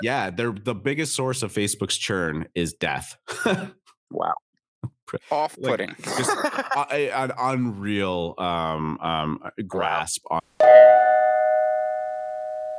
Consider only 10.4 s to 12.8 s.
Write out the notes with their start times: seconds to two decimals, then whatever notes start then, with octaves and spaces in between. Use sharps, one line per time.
10.60 D#5 F#5